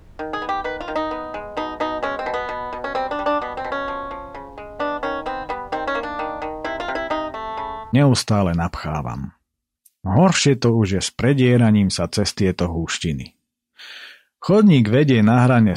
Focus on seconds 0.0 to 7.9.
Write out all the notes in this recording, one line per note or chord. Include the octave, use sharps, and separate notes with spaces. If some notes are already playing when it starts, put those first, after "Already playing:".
D#3
G#4
B3
G4
D#3 B4
F4
D#3
D#4
B3
G#3
B2 D#4
B2 D#4
G#3 C#4
C4
B2
B3
B2
B2
C#4
G3 C4
D4
G3
D4
B2 B3
C4
B2
C#4
F3
F3
C#3
G#3
B3 D4
D#3 C#4
B3 C4
G3 B3
D#3 C4
C#4
A#3
D4
D#3
D#3
C3 E4
F4
C3
E4
C3 D#4
A3
C#3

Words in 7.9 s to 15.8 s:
neustále napchávam. Horšie to už je s predieraním sa cez tieto húštiny. Chodník vedie na hrane